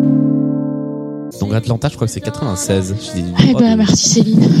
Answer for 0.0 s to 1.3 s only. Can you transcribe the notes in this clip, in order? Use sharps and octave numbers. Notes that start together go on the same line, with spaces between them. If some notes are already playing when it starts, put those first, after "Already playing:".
Already playing: D3 A3 C4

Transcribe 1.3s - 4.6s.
Donc Atlanta, je crois que c'est 96. Je dis Eh ben, de- merci Céline.